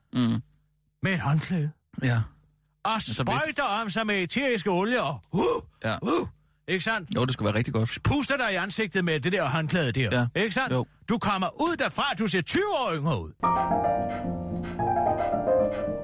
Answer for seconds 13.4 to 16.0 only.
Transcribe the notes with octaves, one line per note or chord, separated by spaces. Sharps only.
F2 A#5 D6
G5 A#5
D#3 F5 G#5
D5 F5
G1
F2
A#1
A#2 G#5
G5
F5 G#5
D#2 D#5 G5
D5 F5
D3 D5 F5
C5 D#5
G#2 D5
D5
D#3